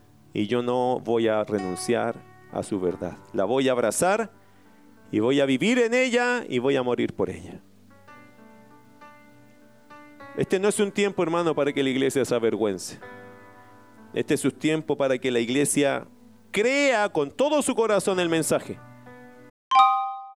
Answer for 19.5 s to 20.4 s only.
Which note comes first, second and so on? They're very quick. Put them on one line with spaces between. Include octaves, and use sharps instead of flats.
C6 G5 D#6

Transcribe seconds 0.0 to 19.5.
Y yo no voy a renunciar a su verdad. La voy a abrazar y voy a vivir en ella y voy a morir por ella. Este no es un tiempo, hermano, para que la iglesia se avergüence. Este es un tiempo para que la iglesia crea con todo su corazón el mensaje